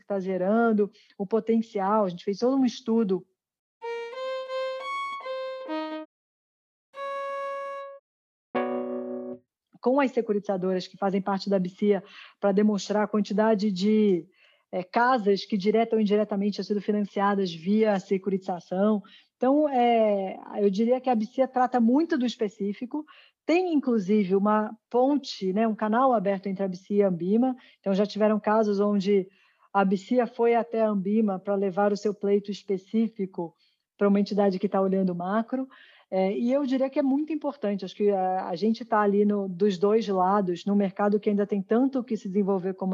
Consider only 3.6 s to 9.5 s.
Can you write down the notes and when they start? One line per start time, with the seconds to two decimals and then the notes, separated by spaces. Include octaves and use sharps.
3.83 A#4
4.14 C5
4.48 C5
4.82 C#6
5.23 C5
5.68 D#4
6.95 C#5
8.55 B3 F#4 C#5 D5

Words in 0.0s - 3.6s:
está gerando, o potencial. A gente fez todo um estudo